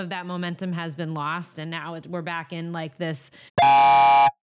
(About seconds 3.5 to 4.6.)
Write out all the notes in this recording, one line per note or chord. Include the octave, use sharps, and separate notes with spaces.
F5 G#5